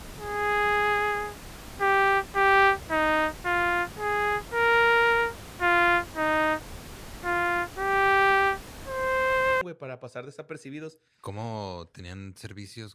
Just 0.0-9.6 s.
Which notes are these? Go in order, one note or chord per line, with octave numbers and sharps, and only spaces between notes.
G#4
G4
G4
D#4
F4
G#4
A#4
F4
D#4
F4
G4
C5